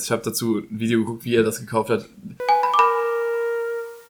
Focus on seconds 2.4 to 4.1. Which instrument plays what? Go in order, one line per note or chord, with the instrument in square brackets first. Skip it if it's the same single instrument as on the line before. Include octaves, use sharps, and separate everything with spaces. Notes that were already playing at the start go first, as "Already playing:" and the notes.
Already playing: [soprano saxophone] B4
[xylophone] G#5
B5
D6
[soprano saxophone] A#4 [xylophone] B5